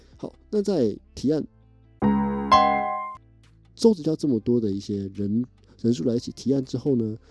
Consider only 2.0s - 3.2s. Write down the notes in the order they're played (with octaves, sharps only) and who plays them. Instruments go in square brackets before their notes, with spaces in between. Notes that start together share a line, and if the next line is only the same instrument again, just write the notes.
[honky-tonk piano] C#2 A#5
[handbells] D#5 F#5 G5 [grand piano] C6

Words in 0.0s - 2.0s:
好，那在提案